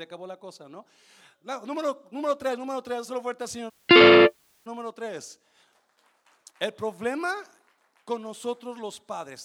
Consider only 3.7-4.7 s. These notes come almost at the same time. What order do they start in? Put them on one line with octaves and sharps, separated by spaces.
F4 A4 D5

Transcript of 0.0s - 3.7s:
acabó la cosa, ¿no? La- número, número tres, número tres, solo fuerte señor,